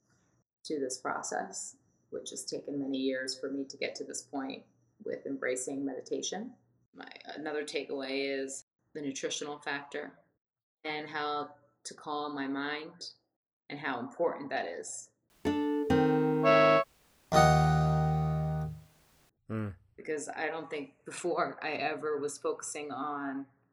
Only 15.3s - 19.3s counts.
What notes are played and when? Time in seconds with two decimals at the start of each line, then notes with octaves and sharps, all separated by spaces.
15.45 D4 A4
15.90 D#3 C4
16.45 C#5 E5
17.32 D#2 D#3 F4 D#5 F#5